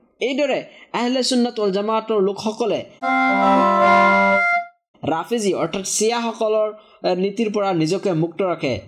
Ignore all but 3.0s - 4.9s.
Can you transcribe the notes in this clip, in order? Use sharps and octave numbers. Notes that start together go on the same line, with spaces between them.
C4 F5
G3
E5
F4
G3 F5